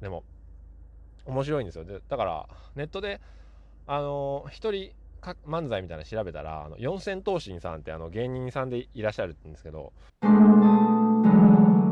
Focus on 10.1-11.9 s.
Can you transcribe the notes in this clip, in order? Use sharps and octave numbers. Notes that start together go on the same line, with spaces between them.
B2 G#3 A3 D4 C6
A5 D#6
D3 E3 F#3 G#3
D3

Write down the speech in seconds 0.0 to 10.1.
でも面白いんですよ。でだからネットであのー、一人漫才みたいなの調べたら、あの、四千頭身さんってあの芸人さんでいらっしゃるんですけど、